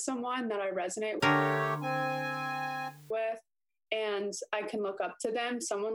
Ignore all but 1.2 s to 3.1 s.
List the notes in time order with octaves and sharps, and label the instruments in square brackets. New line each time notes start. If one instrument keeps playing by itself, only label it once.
[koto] D3 A#4 [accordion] A3 G4 C#5
[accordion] C4 G#5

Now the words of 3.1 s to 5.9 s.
with and i can look up to them someone